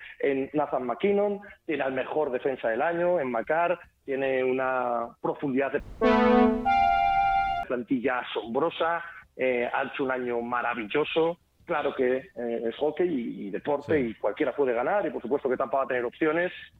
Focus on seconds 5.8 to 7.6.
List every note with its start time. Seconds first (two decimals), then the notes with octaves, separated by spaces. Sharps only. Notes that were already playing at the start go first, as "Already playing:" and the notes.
6.01 A3 B3
6.65 F5 G5